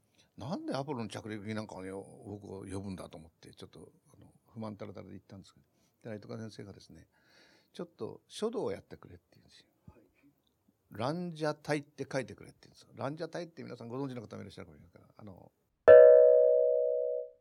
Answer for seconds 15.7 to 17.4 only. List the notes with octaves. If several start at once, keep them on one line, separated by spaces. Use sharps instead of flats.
B4 C#5 D#5